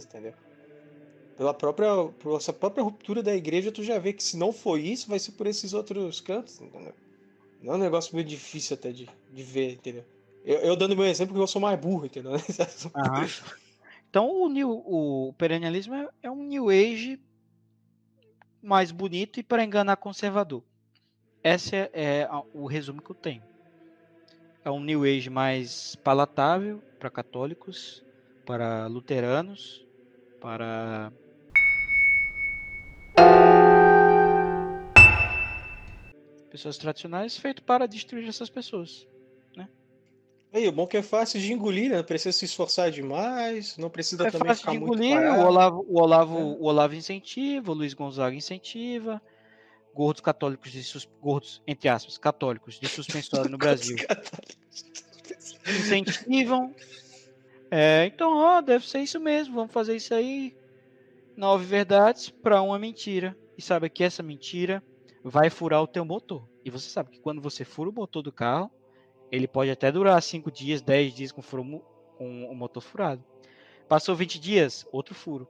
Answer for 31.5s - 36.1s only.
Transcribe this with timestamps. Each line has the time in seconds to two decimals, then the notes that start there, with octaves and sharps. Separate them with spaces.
31.56 C#7
33.17 E3 F3 F4 F#4 G#4 F5 G5
34.96 E7